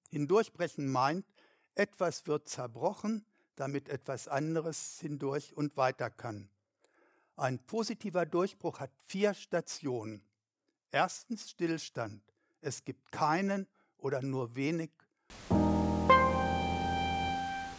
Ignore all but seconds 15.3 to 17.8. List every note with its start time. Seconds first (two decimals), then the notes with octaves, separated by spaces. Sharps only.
15.51 E1 D#4
16.10 F2 C5 G5 C6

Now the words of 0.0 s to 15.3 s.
Hindurchbrechen meint, etwas wird zerbrochen, damit etwas anderes hindurch und weiter kann. Ein positiver Durchbruch hat vier Stationen. Erstens Stillstand. Es gibt keinen oder nur wenig